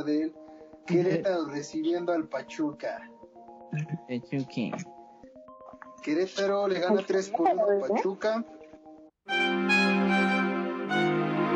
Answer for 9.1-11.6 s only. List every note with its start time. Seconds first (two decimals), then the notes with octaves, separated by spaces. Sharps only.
9.29 G3 C4 F4 G5
9.68 G#5
10.09 G5
10.89 D#3 G#3 C4 F4 F#5